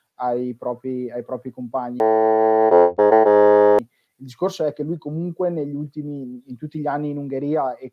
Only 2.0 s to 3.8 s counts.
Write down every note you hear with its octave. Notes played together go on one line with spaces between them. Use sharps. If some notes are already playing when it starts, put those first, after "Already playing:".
Already playing: A2
F2
G#2
A2
G#2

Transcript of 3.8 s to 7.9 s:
Il discorso è che lui comunque negli ultimi, in tutti gli anni in Ungheria e